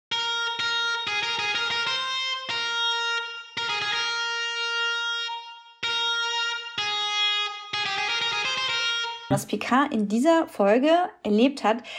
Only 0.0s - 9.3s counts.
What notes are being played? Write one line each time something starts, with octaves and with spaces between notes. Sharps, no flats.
A#4
A#4
G#4
A#4
G#4
A#4
A#4
C5
A#4
A#4
G#4
G#4
A#4
A#4
G#4
G#4
G4
G#4
A#4
A#4
G#4
C5
C5
A#4